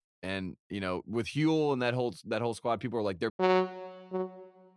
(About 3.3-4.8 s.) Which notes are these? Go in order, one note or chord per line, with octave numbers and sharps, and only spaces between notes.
F#3
F#3